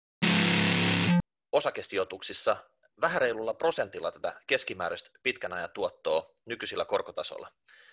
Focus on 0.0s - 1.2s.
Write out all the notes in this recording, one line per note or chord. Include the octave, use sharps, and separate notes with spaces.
G#2 F3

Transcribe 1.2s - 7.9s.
osakesijoituksissa vähän reilulla prosentilla tätä keskimääräistä pitkän ajan tuottoa nykyisillä korkotasolla.